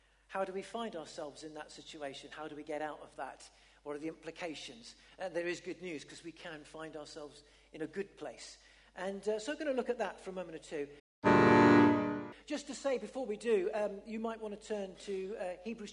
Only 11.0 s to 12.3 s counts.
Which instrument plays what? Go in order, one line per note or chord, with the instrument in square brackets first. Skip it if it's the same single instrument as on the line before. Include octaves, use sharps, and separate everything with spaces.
[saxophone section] D2 G2 A#2 G#3 D4